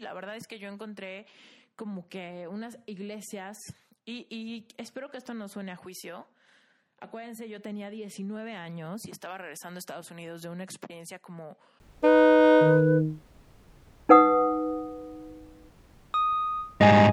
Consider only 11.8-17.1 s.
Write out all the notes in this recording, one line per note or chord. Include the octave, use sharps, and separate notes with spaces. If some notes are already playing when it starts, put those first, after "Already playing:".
D#4 B4
D#3
D#4 B4 F#5 D#6
D#6
G#2 G3 D#5 G#5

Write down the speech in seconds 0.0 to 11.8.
la verdad es que yo encontré como que unas iglesias y, y espero que esto no suene a juicio, Acuérdense, yo tenía 19 años y estaba regresando a Estados Unidos de una experiencia como,